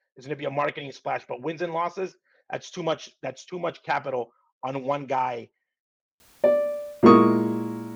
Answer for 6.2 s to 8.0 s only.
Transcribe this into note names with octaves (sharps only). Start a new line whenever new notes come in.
D5
A#2 G#3 E4 A#4 C#6 D#6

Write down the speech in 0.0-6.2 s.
It's going to be a marketing splash, but wins and losses, that's too much. That's too much capital on one guy.